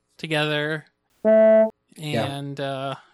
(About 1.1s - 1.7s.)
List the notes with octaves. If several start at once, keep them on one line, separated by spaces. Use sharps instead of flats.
A3